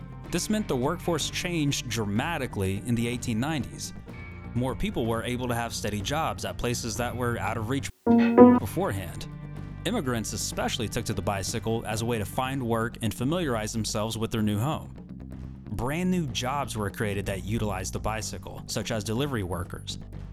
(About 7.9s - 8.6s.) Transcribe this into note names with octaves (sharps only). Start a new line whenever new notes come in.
A#3
B3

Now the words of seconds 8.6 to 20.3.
beforehand. Immigrants especially took to the bicycle as a way to find work and familiarize themselves with their new home. Brand new jobs were created that utilized the bicycle, such as delivery workers.